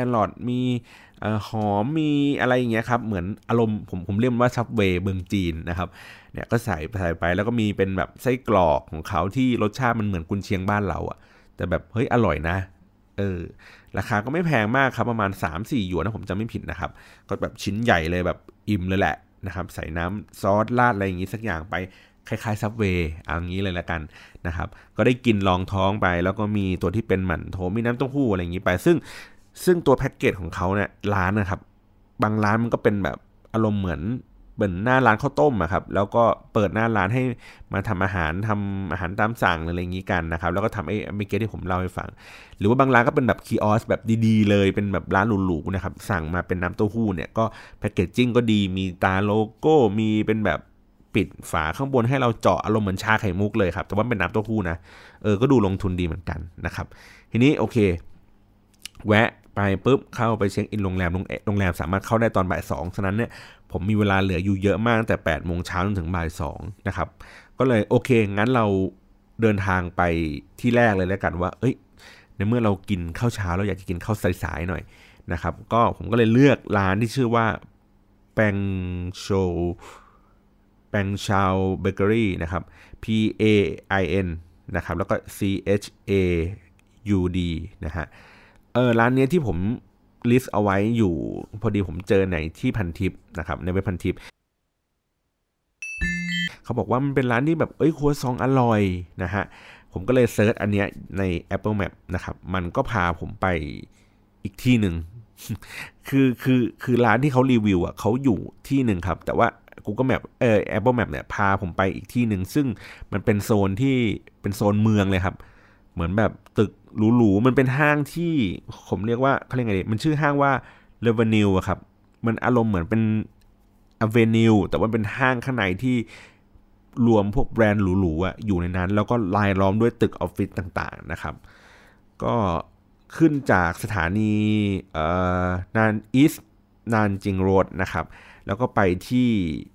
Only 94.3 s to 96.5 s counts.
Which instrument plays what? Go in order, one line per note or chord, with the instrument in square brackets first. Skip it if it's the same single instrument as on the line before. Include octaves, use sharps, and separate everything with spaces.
[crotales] E7
[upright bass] F3 [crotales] A6 C7
[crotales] B6 G7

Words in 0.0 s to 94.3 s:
รอทมีหอมมีอะไรอย่างเงี้ยครับเหมือนอารมณ์ผมผมเรียกว่าซับเวย์เมืองจีนนะครับเนี่ยก็ใส่ใส่ไปแล้วก็มีเป็นแบบไส้กรอกของเขาที่รสชาติมันเหมือนกุนเชียงบ้านเราอะแต่แบบเฮ้ยอร่อยนะเออ ราคาก็ไม่แพงมากครับประมาณ 3-4หยวนนะผมจำไม่ผิดนะครับ ก็แบบชิ้นใหญ่เลยแบบอิ่มเลยแหละนะครับใส่น้ำซอสราดอะไรอย่างงี้สักอย่างไปคล้ายๆซับเวย์เอางี้เลยละกันนะครับ ก็ได้กินลองท้องไป แล้วก็มีตัวที่เป็นหมันโถมีน้ำเต้าหู้อะไรอย่างนี้ไป ซึ่งซึ่งตัวแพ็กเกจของเขาเนี่ยร้านนะครับบางร้านมันก็เป็นแบบอารมณ์เหมือนเหมือนหน้าร้านข้าวต้มอะครับ แล้วก็เปิดหน้าร้านให้มาทำอาหารทำอาหารตามสั่งอะไรอย่างนี้กันนะครับ แล้วก็ทำไอ้เมเกที่ผมเล่าให้ฟัง หรือว่าบางร้านก็เป็นแบบ kiosk แบบดีๆ เลย เป็นแบบร้านหรูๆนะครับ สั่งมาเป็นน้ำเต้าหู้เนี่ยก็ packaging ก็ดี มีตราโลโก้ มีเป็นแบบ ปิดฝาข้างบนให้เราเจาะอารมณ์เหมือนชาไข่มุกเลยครับ แต่ว่าเป็นน้ำเต้าหู้นะเออ ก็ดูลงทุนดีเหมือนกันนะครับทีนี้โอเคแวะ ไปปุ๊บเข้าไปเช็คอินโรงแรมโรงแรมสามารถเข้าได้ตอนบ่ายสองฉะนั้นเนี่ย ผมมีเวลาเหลืออยู่เยอะมากแต่8ปดโมงเช้าจนถึงบ่ายสองนะครับ ก็เลยโอเค งั้นเราเดินทางไปที่แรกเลยแล้วกันว่า เอ้ยในเมื่อเรากินข้าวเช้าเราอยากจะกินข้าวสายๆหน่อยนะครับ ก็ผมก็เลยเลือกร้านที่ชื่อว่าแปงโชแปงชาวเบเกอรี่นะครับ P A I N นะครับ แล้วก็ C H A U D นะฮะเออร้านนี้ที่ผม list เอาไว้อยู่ พอดีผมเจอในที่พันทิปนะครับในเว็บพันทิป